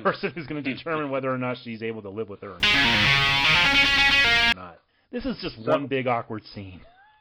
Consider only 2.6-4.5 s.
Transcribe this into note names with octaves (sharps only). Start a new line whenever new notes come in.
G#3
C#3
A#2
G#2
C#3
D#3
F3
C#4
C#4
C#4
C#4
C#4
A#3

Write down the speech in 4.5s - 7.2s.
not. This is just one big awkward scene.